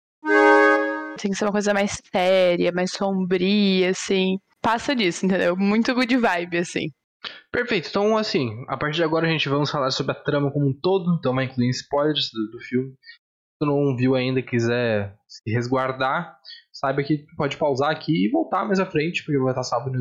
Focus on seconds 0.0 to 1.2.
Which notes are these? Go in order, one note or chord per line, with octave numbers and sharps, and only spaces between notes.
D#4 G#4 C#5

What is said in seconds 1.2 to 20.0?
Tem que ser uma coisa mais séria, mais sombria, assim. Passa disso, entendeu? Muito good vibe, assim. Perfeito. Então, assim, a partir de agora a gente vamos falar sobre a trama como um todo. Então, vai incluir spoilers do, do filme. Tu não viu ainda e quiser se resguardar, saiba que pode pausar aqui e voltar mais à frente, porque vai estar salvo no